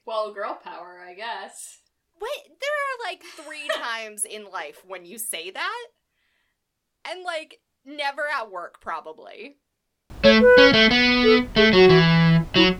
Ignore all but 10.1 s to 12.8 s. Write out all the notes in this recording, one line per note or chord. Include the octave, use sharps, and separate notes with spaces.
A3 C#5
B4
C#4
A3
B3
A4
A3 G#4
F#3 F#4
E3
F#3 E4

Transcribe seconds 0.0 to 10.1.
Well, girl power, I guess. What? There are like three times in life when you say that, and like never at work, probably.